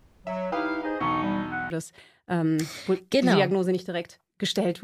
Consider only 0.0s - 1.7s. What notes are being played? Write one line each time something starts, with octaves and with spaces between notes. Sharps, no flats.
F#3 E5
D#4 E4 G4 B4 F5 D#6
D#4 G#4 C5 D#5
B1 E2 G#3 D4 D#4 C#6
G3
F#5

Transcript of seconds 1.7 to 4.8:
das ähm, wo genau. die Diagnose nicht direkt gestellt